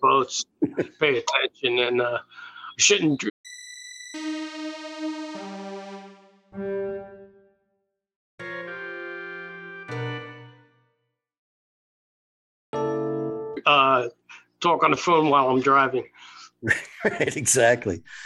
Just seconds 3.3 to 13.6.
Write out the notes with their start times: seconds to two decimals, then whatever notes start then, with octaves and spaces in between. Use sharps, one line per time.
3.45 B6
4.14 D#4
5.35 G3
6.55 G3
8.40 F3 F4 A#4 C#5
8.67 F4 G4
9.49 G4
9.88 B2 D4 A#4 B4 F#5
12.73 C#3 A#3 E4 A4 D5 A5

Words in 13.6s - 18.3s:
uh, talk on the phone while I'm driving. right, exactly.